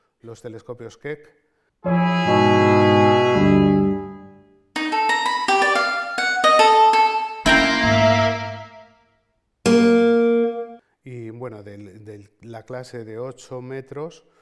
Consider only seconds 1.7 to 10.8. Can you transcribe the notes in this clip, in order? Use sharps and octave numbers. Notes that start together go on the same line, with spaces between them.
F3 E4 G#4 C#5 G#5
G#2 B2
D2 G2
D#4
A4
A#5
B5
G4
D5
F5
F#5
D#5
A4
A4
A#3 C#4 E4 G5 A#5 C6
G#2 A3 E5
A#3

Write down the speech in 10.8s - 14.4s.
Y bueno, de, la clase de 8 metros,